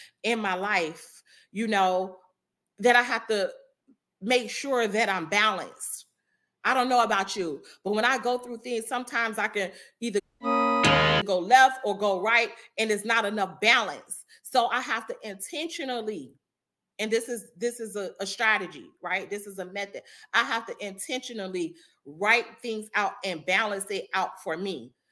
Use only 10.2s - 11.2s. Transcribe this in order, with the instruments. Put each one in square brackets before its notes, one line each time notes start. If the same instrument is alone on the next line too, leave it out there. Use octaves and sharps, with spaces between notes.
[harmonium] A#3 C#4 [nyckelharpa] B5 D#6
[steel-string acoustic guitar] D#2 [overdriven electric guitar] G#3 F4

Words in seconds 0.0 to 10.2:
in my life, you know, that I have to make sure that I'm balanced I don't know about you, but when I go through things, sometimes I can either